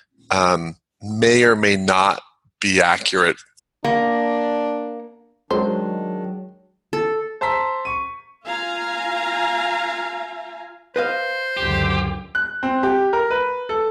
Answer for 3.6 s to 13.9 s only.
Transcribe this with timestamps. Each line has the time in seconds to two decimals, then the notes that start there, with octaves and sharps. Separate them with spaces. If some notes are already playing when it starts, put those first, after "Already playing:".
3.84 A#3 D4
5.51 D#3 F#3 G#3 D4 C5
6.93 A4
7.41 C5 A5 A#5 E6 B6
7.85 C#6 D#7
8.45 F4 F5 G#5 A#5
10.96 B4 C5 D#5 F5
11.57 C#2 F#2 D3 G4
12.35 F#6
12.63 C4
12.83 G4
13.13 A#4
13.30 B4
13.69 A4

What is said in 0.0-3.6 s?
um, may or may not be accurate